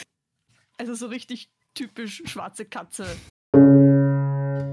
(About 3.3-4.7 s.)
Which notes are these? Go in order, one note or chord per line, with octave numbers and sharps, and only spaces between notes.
C#3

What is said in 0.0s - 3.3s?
Also so richtig typisch schwarze Katze